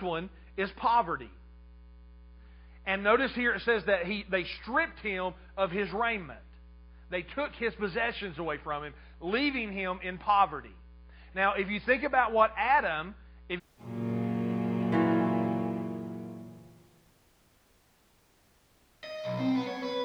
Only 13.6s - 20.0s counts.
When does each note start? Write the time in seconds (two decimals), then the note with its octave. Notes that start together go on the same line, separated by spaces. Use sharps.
13.82 F#2 A#2 C#3
14.92 E3 F4 F#4
19.04 D#5
19.24 B1
19.39 C4
19.55 B3
19.67 C#5
19.83 B4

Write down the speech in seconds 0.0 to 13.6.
one is poverty. And notice here it says that he, they stripped him of his raiment. They took his possessions away from him, leaving him in poverty. Now, if you think about what Adam, if